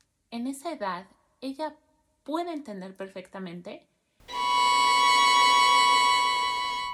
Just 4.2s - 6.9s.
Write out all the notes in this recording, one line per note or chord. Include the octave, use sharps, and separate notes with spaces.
B5 C#6